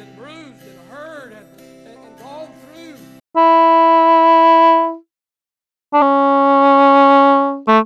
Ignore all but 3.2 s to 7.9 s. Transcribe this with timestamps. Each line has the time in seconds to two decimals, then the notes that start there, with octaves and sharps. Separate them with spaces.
3.37 E4
5.93 D4
6.02 C#4
7.68 A3